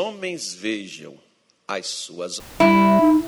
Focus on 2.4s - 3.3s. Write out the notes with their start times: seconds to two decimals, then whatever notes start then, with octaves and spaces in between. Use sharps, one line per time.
2.60 G3 E4
3.01 D#4